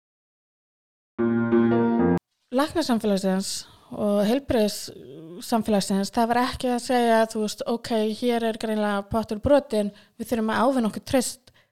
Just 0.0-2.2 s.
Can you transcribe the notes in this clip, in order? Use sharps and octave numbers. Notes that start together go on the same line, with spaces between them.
A#2
A#2
A#3
F2